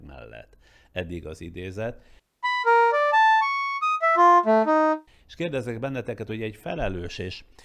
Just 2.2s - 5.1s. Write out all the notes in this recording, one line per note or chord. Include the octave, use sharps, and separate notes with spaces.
B5
A#4
D5
A5
C#6
D#6
E5
F4
A3
D#4